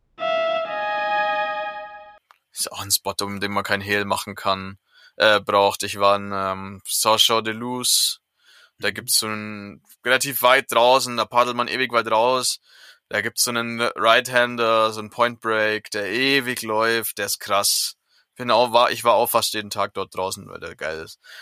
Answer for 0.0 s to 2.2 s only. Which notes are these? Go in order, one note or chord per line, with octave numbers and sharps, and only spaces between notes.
E5 F5
D#5 G#5